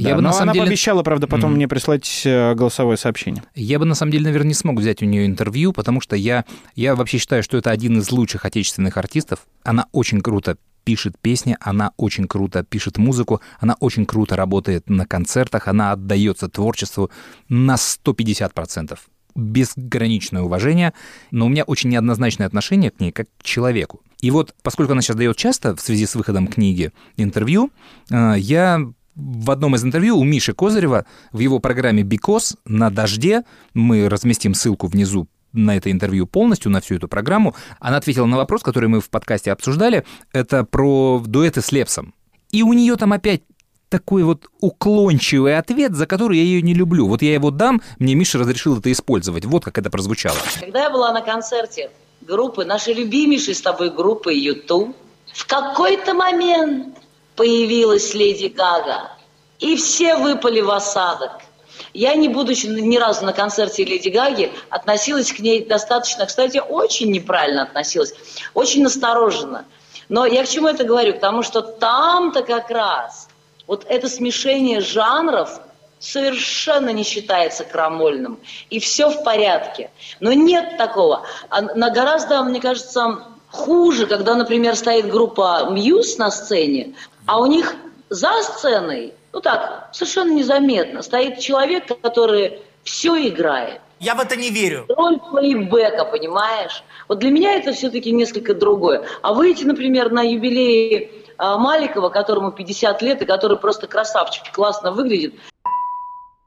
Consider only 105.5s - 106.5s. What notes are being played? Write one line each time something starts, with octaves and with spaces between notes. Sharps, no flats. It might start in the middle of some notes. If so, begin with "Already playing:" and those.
B5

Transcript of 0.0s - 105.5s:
Я да. бы на Но самом она деле- пообещала, правда, потом Мгм. мне прислать э, голосовое сообщение. Я бы, на самом деле, наверное, не смог взять у нее интервью, потому что я, я вообще считаю, что это один из лучших отечественных артистов. Она очень круто пишет песни, она очень круто пишет музыку, она очень круто работает на концертах, она отдается творчеству на 150%. Безграничное уважение, но у меня очень неоднозначное отношение к ней как к человеку. И вот, поскольку она сейчас дает часто в связи с выходом книги интервью, э, я в одном из интервью у Миши Козырева в его программе «Бикос» на «Дожде», мы разместим ссылку внизу на это интервью полностью, на всю эту программу, она ответила на вопрос, который мы в подкасте обсуждали, это про дуэты с Лепсом. И у нее там опять такой вот уклончивый ответ, за который я ее не люблю. Вот я его дам, мне Миша разрешил это использовать. Вот как это прозвучало. Когда я была на концерте группы, нашей любимейшей с тобой группы YouTube, в какой-то момент появилась Леди Гага, и все выпали в осадок. Я, не будучи ни разу на концерте Леди Гаги, относилась к ней достаточно, кстати, очень неправильно относилась, очень настороженно. Но я к чему это говорю? Потому что там-то как раз вот это смешение жанров совершенно не считается крамольным. И все в порядке. Но нет такого. А на гораздо, мне кажется, хуже, когда, например, стоит группа Мьюз на сцене, а у них за сценой, ну так, совершенно незаметно, стоит человек, который все играет. Я в это не верю. Роль плейбека, понимаешь? Вот для меня это все-таки несколько другое. А выйти, например, на юбилей а, Маликова, которому 50 лет, и который просто красавчик, классно выглядит,